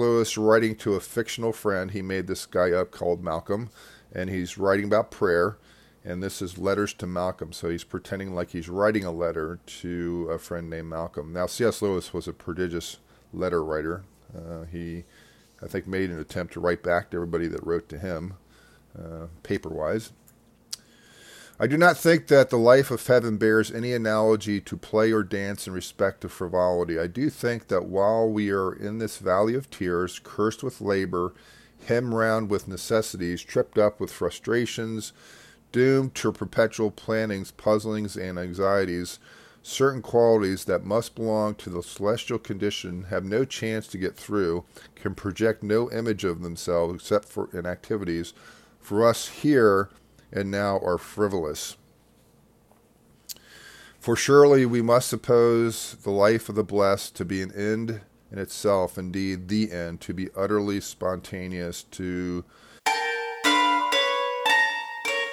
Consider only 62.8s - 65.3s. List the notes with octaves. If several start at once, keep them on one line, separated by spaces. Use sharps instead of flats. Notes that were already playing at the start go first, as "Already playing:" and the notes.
A#4 G5 A5
D4 B4 F5 C6
B4 C#5
A5 A#5
A#4 C#5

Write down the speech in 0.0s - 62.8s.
Lewis writing to a fictional friend. He made this guy up called Malcolm, and he's writing about prayer. And this is letters to Malcolm. So he's pretending like he's writing a letter to a friend named Malcolm. Now C.S. Lewis was a prodigious letter writer. Uh, he, I think, made an attempt to write back to everybody that wrote to him, uh, paper-wise. I do not think that the life of heaven bears any analogy to play or dance in respect to frivolity. I do think that while we are in this valley of tears, cursed with labor, hemmed round with necessities, tripped up with frustrations, doomed to perpetual plannings, puzzlings, and anxieties, certain qualities that must belong to the celestial condition have no chance to get through, can project no image of themselves except for in activities. For us here, and now are frivolous. For surely we must suppose the life of the blessed to be an end in itself, indeed the end, to be utterly spontaneous, to